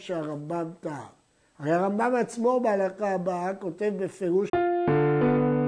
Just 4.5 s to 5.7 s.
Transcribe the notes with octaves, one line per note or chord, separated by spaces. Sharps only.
F4
D3
B3